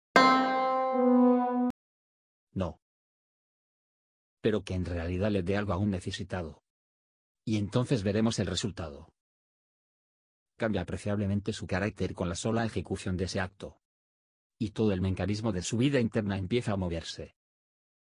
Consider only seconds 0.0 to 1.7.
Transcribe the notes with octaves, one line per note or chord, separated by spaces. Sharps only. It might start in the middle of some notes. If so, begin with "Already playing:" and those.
C4
B3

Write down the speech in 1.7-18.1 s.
No pero que en realidad le dé algo a un necesitado. Y entonces veremos el resultado. Cambia apreciablemente su carácter con la sola ejecución de ese acto. Y todo el mecanismo de su vida interna empieza a moverse.